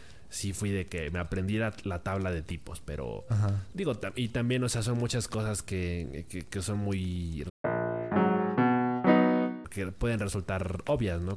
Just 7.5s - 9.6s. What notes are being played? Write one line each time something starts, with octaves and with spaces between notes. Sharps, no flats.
A#1
G#2 F#3
B2
F#3 B3 D#4